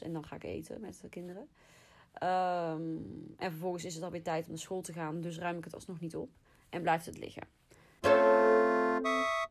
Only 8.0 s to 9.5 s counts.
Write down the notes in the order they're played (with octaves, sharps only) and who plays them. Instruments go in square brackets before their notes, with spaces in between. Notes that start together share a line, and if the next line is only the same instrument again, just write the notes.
[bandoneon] A3 F4 [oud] C4 C#4 A4
[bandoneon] E5 C#6 D#6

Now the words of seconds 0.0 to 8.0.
En dan ga ik eten met de kinderen. Um, en vervolgens is het alweer tijd om naar school te gaan. Dus ruim ik het alsnog niet op. En blijft het liggen.